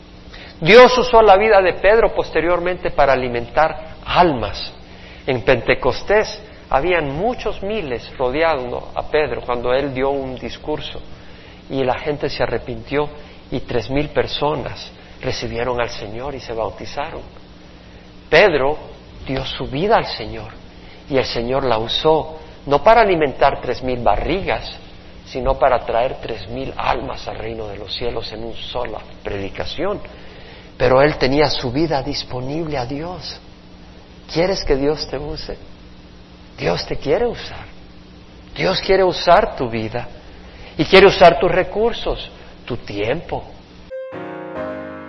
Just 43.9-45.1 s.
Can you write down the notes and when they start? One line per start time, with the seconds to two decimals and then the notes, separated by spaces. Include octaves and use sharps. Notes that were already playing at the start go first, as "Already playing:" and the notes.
Already playing: C5
44.12 F#2 D#3 F#3 C#4 F4
44.55 F2 D#3 G#3 C4 D#5